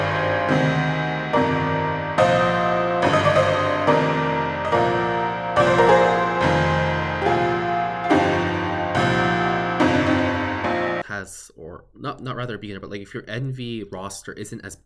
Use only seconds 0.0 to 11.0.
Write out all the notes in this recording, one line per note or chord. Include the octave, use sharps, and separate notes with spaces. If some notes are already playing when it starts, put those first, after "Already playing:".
Already playing: G#1 G2 D#3 G#4 C5
D2 C3 D#3
G1 F2 C3 D#3 A#4 D5
C2 A#2 F3 C5 D#5
G#1 G2 D3
D#5
D5
C5 D#5
F1 F2 C3 D#3 A#4 D5
D#5
C2 A#2 F3 A#4 D5
C2 A#2 F3 D5
C5
A#4
G#4 C5
F1 F2 D#3
G4
C2 A#2 F3 F4 G#4
F4
G1 F2 D3 F3 D#4 G4
C2 A#2 F3
G1 F2 C3 D#4
D4
C4 D#4
A#1 A#2 F3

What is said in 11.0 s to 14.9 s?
has, or not, not rather a beginner, but like if your NV roster isn't as